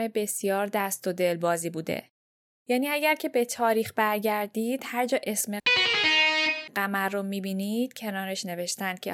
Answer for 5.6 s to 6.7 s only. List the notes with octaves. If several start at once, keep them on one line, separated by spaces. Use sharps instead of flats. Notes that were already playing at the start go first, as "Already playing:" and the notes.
B4
F#4
A#4
G#4
D#4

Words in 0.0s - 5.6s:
بسیار دست و دل بازی بوده. یعنی اگر که به تاریخ برگردید هر جا اسم